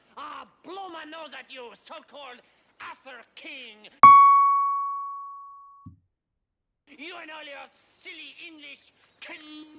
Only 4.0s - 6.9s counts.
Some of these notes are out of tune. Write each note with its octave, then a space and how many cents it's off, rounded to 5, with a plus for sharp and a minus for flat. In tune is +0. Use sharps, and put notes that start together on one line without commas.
C#6 +15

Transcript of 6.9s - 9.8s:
You and all your silly English